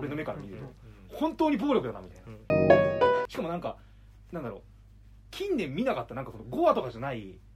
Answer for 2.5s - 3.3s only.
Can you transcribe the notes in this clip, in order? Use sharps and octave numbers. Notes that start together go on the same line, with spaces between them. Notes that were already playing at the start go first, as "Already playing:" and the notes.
Already playing: F#1 F#2 D#3 D#5
C#5
B4